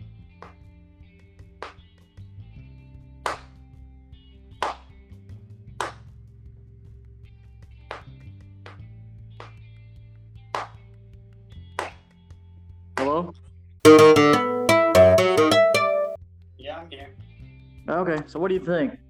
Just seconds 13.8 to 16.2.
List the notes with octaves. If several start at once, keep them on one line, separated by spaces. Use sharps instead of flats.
D#3
D#3
D3
B3
E4
F#2
F#3
D#3
E5
D5